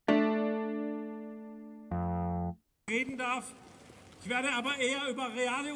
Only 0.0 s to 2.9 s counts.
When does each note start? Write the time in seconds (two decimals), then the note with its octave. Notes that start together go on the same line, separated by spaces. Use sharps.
0.08 A3 D4
1.91 F2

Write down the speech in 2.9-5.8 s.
reden darf. Ich werde aber eher über reale